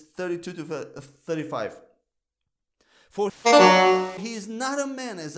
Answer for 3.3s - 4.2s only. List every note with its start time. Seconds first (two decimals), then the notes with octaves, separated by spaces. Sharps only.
3.46 A#3
3.53 D4
3.59 F#3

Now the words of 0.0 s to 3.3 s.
32 to 35. For